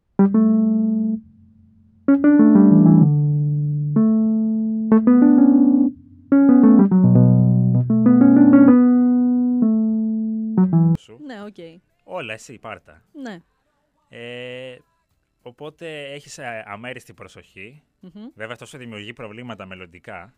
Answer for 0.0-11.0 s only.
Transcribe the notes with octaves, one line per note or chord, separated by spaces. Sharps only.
G3
A3
C#4
D4
A3
G3
E3
E3
D3
A3
A3
B3
D4
C#4
C#4
B3
A3
G3
F#3
B2
B2
B2
A3
B3
C#4
D4
C#4
B3
A3
F#3
E3